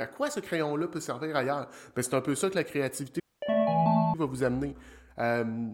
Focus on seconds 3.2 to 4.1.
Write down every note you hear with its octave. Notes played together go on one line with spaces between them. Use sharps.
D5
A3 E5
E3 G#5
A3 A5